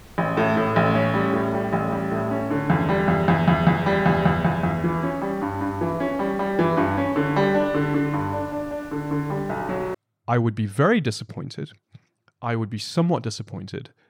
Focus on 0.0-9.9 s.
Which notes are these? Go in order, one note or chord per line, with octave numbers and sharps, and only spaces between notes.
A1
A2
A2
A1
C#4
G3
A2
G3
A1
G3
A2
C#4
D3
E2
G3
E2
E2
E2
E2
G3
E2
E2
E2
E2
E3
C#4
G3
G2
G2
E3
C#4
G3
G3
E3
G2
C#4
D3
G3
D4
D3
D3
G2
D4
D4
D4
D3
D3
G3
B1
F#3